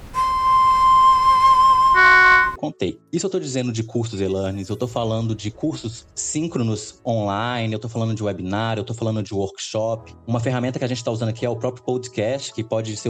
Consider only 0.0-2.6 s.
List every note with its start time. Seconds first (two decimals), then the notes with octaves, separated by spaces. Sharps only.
0.15 C6
1.96 F#4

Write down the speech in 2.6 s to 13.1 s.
contei. Isso eu estou dizendo de cursos e-learnings, eu estou falando de cursos síncronos online, eu estou falando de webinar, eu estou falando de workshop. Uma ferramenta que a gente está usando aqui é o próprio podcast, que pode ser